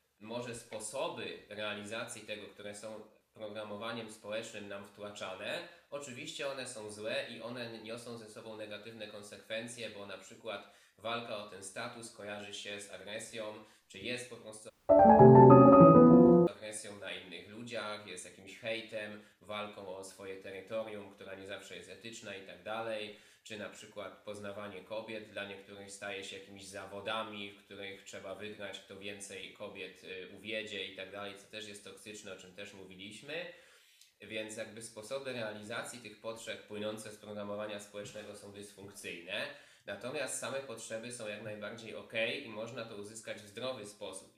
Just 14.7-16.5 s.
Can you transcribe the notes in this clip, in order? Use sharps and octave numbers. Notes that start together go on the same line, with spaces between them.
D4 E5
G5
A3 G#5
C3 G#5
F#3 A5
C#4 D#6
C#4
D#6
E3
B3
F3
F3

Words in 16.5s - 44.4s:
agresją na innych ludziach, jest jakimś hejtem, walką o swoje terytorium, która nie zawsze jest etyczna i tak dalej, czy na przykład poznawanie kobiet dla niektórych staje się jakimiś zawodami, w których trzeba wygrać, kto więcej kobiet y, uwiedzie i tak dalej, co też jest toksyczne, o czym też mówiliśmy. Więc jakby sposoby realizacji tych potrzeb płynące z programowania społecznego są dysfunkcyjne, natomiast same potrzeby są jak najbardziej ok i można to uzyskać w zdrowy sposób.